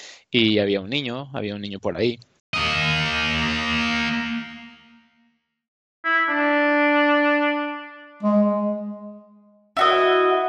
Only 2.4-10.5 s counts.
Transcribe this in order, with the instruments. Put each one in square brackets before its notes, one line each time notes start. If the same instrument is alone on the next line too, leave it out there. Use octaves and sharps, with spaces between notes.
[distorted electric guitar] A#3 D#5
[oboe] E4
D4
[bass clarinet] G#3
[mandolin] E4 F#4 D#5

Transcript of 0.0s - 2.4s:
y había un niño, había un niño por ahí,